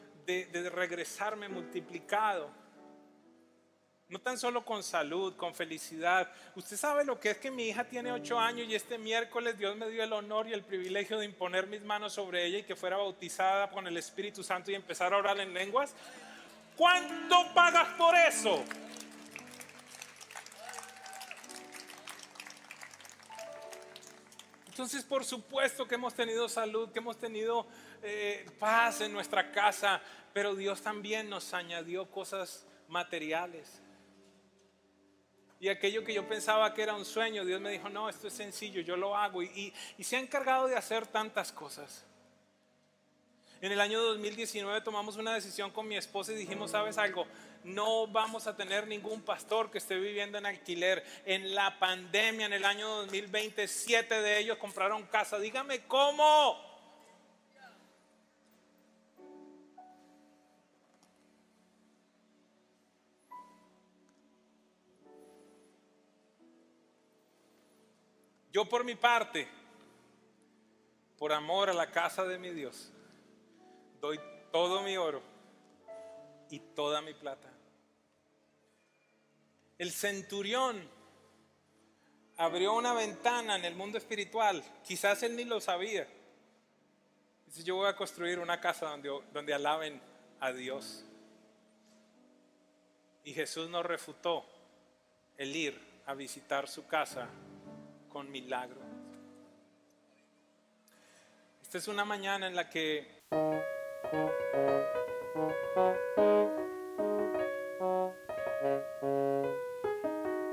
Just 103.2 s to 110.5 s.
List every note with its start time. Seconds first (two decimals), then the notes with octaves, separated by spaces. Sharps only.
103.32 D#3 D#5
103.52 C#5
104.04 D#5
104.13 D#3 C#5
104.23 C#5
104.27 B4
104.40 C#5
104.53 C#3 D#5
104.68 D#5
104.95 B4
105.08 B4
105.21 B4
105.35 D#3 B4
105.49 C#5
105.63 C#5
105.76 F#3 B4
105.85 C#5
105.94 B4
106.17 G#3 D#4
106.57 F#4
106.98 G#3 D#4
107.19 F#4
107.34 D#5
107.39 C#5
107.80 F#3
108.29 D#5
108.38 C#5
108.47 D#5
108.62 C#3
109.03 C#3
109.44 B4
109.84 G#4
110.04 D#4
110.25 F#4